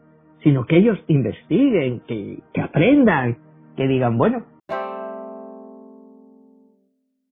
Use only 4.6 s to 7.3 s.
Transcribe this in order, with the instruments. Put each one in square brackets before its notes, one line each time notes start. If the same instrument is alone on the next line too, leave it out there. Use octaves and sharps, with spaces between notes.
[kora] G3 A3 C4 G4